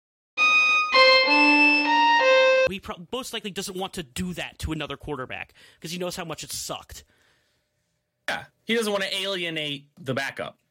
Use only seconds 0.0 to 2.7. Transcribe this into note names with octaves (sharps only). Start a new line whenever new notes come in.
D#6
C5 C6
D4 E7
A#5
C5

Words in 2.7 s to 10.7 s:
He pro- most likely doesn't want to do that to another quarterback because he knows how much it sucked. Yeah, he doesn't want to alienate the backup.